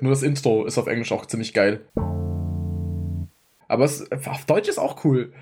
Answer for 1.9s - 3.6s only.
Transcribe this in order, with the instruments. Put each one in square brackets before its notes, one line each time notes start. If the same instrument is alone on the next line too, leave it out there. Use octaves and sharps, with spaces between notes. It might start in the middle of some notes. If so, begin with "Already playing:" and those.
[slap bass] F2 D3 A3